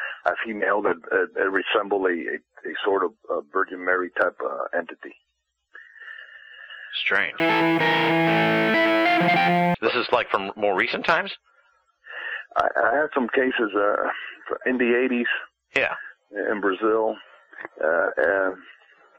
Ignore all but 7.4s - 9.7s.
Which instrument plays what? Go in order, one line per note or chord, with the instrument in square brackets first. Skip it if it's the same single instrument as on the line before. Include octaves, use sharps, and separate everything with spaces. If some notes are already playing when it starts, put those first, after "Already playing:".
Already playing: [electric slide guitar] E3 E4
A4
E3 A#4
A3
E4 E5
F5
F3
F5
G5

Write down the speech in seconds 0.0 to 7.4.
a female that uh, it resembled a, a, sort of uh Virgin Mary type uh, entity. Strange.